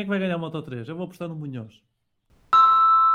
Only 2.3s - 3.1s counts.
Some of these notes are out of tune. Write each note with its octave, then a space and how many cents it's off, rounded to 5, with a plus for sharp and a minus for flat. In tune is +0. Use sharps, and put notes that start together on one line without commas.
C6 +0 E6 +0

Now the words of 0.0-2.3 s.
que vai ganhar a Moto 3? Eu vou apostar no Munhoz.